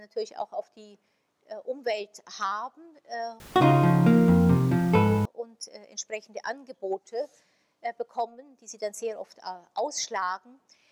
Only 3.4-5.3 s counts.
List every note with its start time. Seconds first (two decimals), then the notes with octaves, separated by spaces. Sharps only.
3.56 F#4
3.61 C#3 D#4 F4
3.83 F3
4.06 A#3
4.28 F2
4.49 C3
4.71 F3
4.93 G#2 A4 B4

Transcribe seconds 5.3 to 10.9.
und äh, entsprechende Angebote bekommen, die sie dann sehr oft ausschlagen,